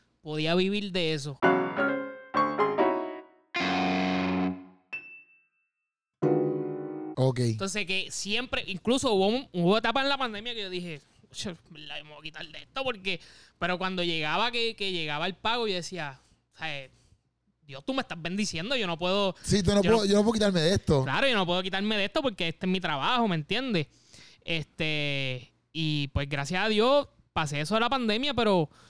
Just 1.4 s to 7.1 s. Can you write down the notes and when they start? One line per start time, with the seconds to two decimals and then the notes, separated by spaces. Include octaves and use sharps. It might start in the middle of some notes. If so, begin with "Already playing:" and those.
1.42 C#2 B2 E3 F#3 F5 F#6
1.77 C#2 C#5 F6
1.88 C5
2.34 D2 C5 C#6
2.58 G#1 G#4 C6
2.78 D#4 E4 F#4 C#5
3.56 F#2 F4
4.93 E7
6.22 D3 D#3 G#3 F4 F#4 B4